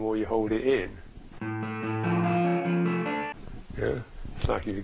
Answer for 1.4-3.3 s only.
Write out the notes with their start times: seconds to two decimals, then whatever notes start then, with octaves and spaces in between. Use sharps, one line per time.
1.41 A2
1.62 A3
1.83 A2
2.04 F3
2.24 F4
2.44 C#4
2.65 F3
2.86 A3
3.06 D4